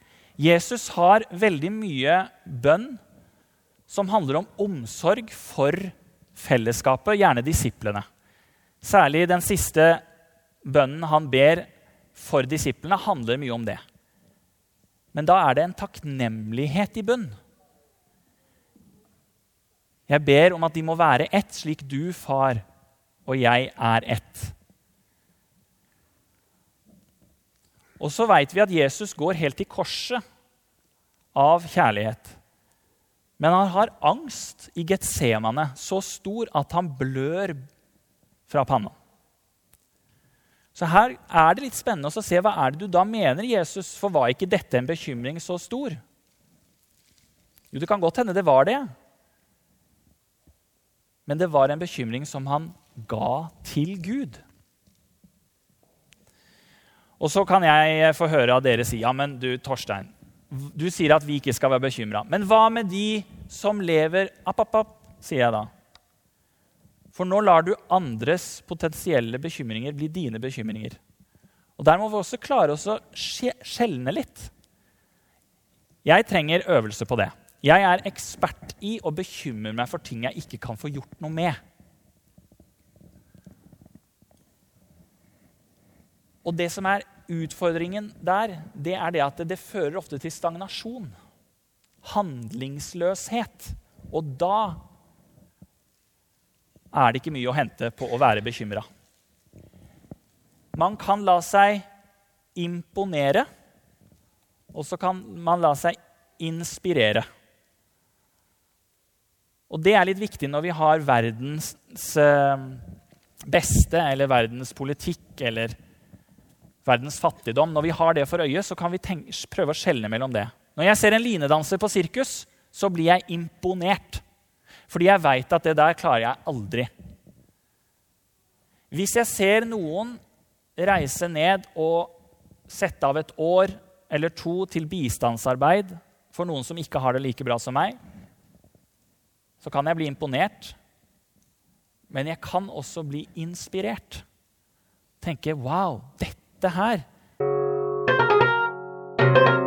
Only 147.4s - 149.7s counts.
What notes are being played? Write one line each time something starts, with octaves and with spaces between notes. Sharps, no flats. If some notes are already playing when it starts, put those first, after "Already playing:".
Already playing: C#3 F#3
C5
A#4
G#4
A#4
C3 F#3 A#4
C5
A#4